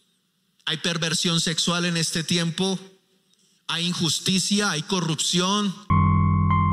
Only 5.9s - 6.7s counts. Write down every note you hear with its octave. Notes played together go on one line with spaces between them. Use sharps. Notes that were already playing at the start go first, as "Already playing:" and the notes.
Already playing: G1 F#2 D#3 G3 C6 C#6
C6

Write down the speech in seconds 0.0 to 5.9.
Hay perversión sexual en este tiempo. Hay injusticia, hay corrupción.